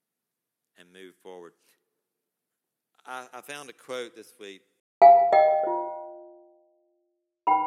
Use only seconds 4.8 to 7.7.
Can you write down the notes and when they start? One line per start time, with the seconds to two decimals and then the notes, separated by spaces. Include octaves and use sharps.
5.02 F5 G#5
5.33 D#5 G5
5.63 F4 C5
7.47 D#4 B4 G5 B5